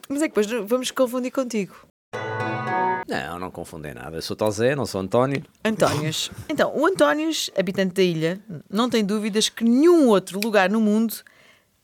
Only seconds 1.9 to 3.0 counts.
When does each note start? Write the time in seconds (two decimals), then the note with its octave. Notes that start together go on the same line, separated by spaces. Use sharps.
2.13 A2 B4
2.40 B3
2.67 F#3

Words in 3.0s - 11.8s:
Não, não confundem nada. Eu sou tal Zé, não sou António. Antónios. Então, o Antónios, habitante da ilha, não tem dúvidas que nenhum outro lugar no mundo